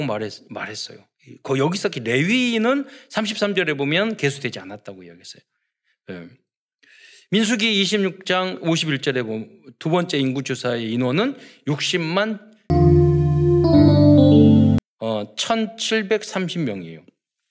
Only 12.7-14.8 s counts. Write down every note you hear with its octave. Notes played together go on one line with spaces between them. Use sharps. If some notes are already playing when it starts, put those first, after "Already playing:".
Already playing: E2 D3 F4
E4
G2 D3 D4
D4
C4
A3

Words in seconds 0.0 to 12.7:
말했, 말했어요. 여기서 레위인은 33절에 보면 개수되지 않았다고 이야기했어요. 네. 민수기 26장 51절에 보면 두 번째 인구조사의 인원은 60만